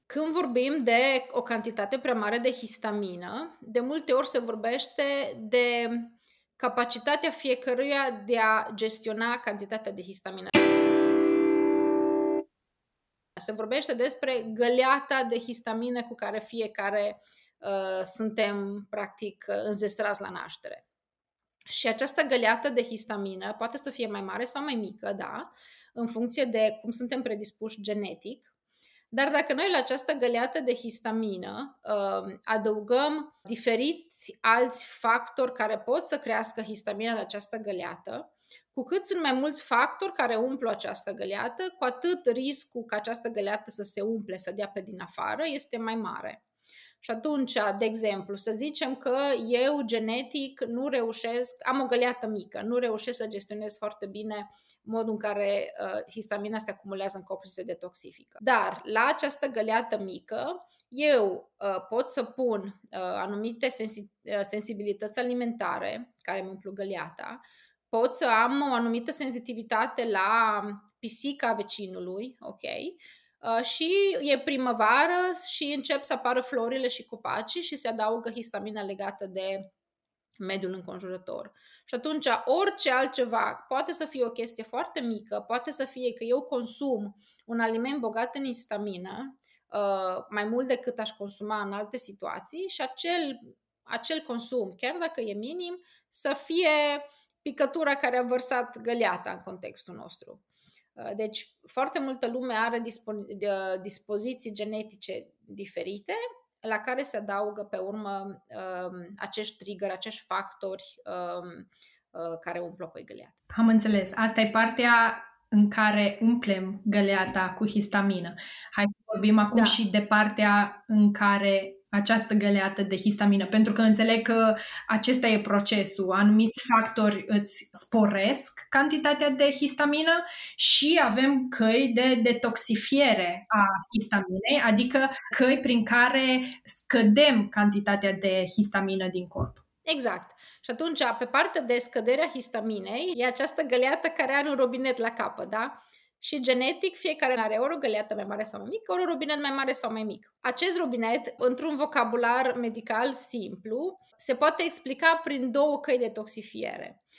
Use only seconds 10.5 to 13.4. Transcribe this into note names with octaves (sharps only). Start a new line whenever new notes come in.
D4 E4 G4 B4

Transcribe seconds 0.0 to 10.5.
Când vorbim de o cantitate prea mare de histamină, de multe ori se vorbește de capacitatea fiecăruia de a gestiona cantitatea de histamină.